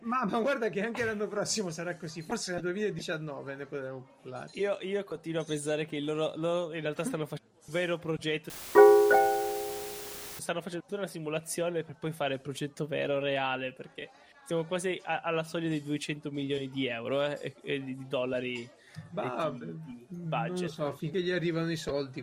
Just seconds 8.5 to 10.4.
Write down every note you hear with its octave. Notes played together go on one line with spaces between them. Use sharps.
F4 G#4 C5 G5
C5 E5 G5